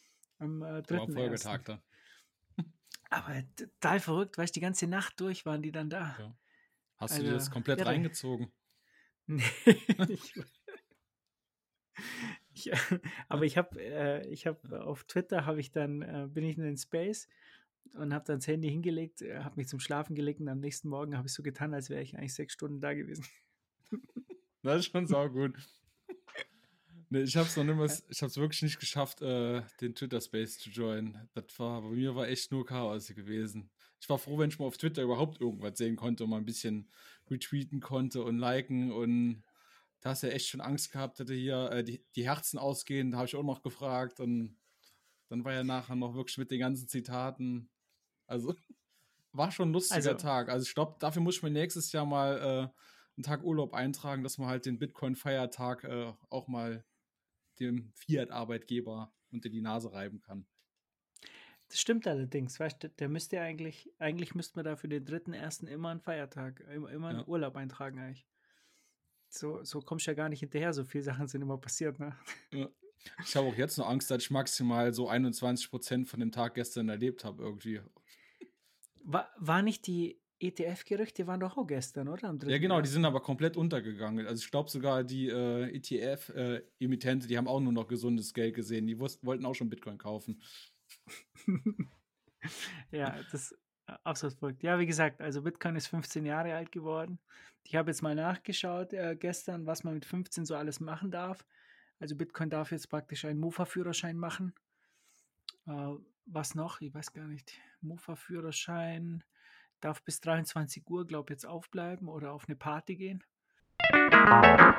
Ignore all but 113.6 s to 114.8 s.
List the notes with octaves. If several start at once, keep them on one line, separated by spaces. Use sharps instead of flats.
E5 F5
D4 F#4
G#3 A#3 E4 G#4 E5
A#2 G#3
E2 A3 C#5 E5
E3 F3 G#3 A#3 C4 C#4